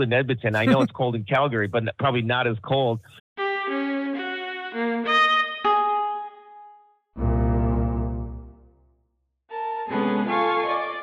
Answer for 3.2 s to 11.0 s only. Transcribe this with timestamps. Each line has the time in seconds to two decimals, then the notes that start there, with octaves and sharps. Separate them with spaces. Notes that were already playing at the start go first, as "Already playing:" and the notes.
3.37 G4
3.69 C#4
4.15 F#4
4.74 A#3
5.05 D#5
5.64 G#4
7.17 C2 A#2
9.50 A#4 A5
9.89 C3 G#3 B3 C#4 G#4 A4
10.27 F4 A4 F5 G#5 C#6
10.66 D5 D#5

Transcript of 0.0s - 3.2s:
in Edmonton. I know it's cold in Calgary, but probably not as cold.